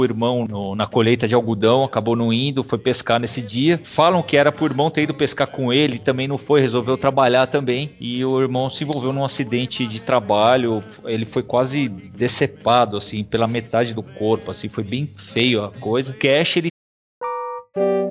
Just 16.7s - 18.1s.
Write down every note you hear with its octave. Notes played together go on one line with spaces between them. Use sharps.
B4 A#5 D6
F#3 B3 G4 D5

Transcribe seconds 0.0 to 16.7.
irmão no, na colheita de algodão, acabou não indo, foi pescar nesse dia. Falam que era pro irmão ter ido pescar com ele, também não foi, resolveu trabalhar também. E o irmão se envolveu num acidente de trabalho, ele foi quase decepado, assim, pela metade do corpo, assim, foi bem feio a coisa. Cash, ele